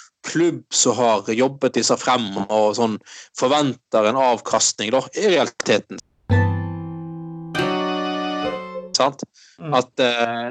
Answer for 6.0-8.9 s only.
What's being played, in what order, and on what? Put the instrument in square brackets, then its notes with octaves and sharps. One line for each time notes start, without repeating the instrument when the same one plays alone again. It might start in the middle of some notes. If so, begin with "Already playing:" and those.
[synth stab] G2 B3 A5 [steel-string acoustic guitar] E3 C4
[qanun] F#3 G5 [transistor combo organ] D4 D#5 F#5
[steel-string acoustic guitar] A4 C5